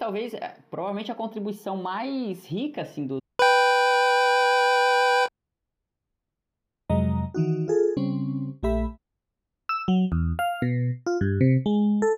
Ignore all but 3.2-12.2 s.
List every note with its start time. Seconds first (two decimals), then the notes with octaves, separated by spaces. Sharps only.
3.39 B4 G5
6.90 F2 C3 F#3 G#3 D#5 A#5
7.34 D#3 E3 D#4 F#4
7.68 F4 G#4 A4
7.97 C#3 G3 C4 C#4
8.63 A#1 A3 G4 E5 B5
9.69 E6
9.88 F#3
10.12 E2
10.39 F5
10.62 B2
11.06 F4
11.21 G2
11.41 C3
11.66 G#3
12.02 A4